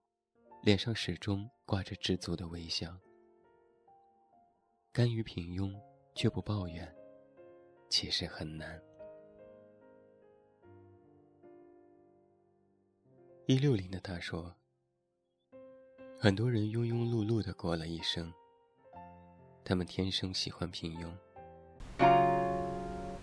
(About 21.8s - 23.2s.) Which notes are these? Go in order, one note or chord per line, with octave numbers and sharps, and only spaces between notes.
C#3 F#3 F4 A#5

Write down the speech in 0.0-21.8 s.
脸上始终挂着知足的微笑。甘于平庸却不抱怨，其实很难。一六零的他说：“很多人庸庸碌碌的过了一生，他们天生喜欢平庸。”